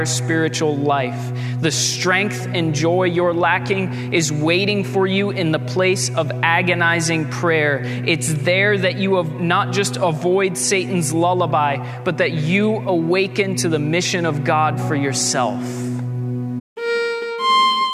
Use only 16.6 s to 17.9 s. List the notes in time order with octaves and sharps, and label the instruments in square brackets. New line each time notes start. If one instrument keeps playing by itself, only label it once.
[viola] A#4
C6